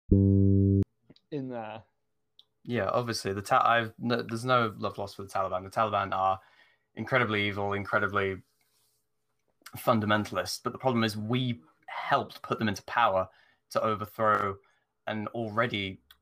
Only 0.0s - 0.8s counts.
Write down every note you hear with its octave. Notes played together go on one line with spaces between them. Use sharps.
G2